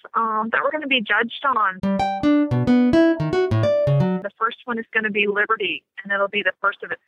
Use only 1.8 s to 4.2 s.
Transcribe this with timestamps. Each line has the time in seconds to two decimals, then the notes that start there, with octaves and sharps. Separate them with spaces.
1.83 G3
1.99 G5
2.23 D4
2.51 B2
2.67 B3
2.93 E4
3.20 D#3
3.33 F#4
3.51 A2
3.63 D5
3.87 C#3
4.00 F#3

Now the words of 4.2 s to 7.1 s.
The first one is going to be liberty, and it'll be the first of its